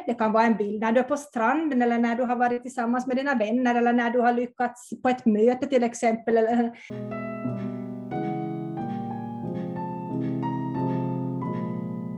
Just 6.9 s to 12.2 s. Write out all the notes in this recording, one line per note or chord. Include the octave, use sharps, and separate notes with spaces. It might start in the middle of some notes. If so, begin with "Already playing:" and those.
Already playing: B2 G#3
E5
B2 G3
C#3 E3 G#3 F#5
A#2 G3 G5
G#5
C3 F3 G#3
A5
C3 E3 G#3
A#5
C3 F3 G#3 A5
A#2 F3 G#3 B5